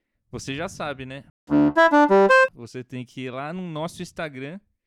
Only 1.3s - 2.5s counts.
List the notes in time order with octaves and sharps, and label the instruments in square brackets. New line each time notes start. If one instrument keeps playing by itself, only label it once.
[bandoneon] D2
E4
D4
G3
C5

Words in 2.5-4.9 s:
Você tem que ir lá no nosso Instagram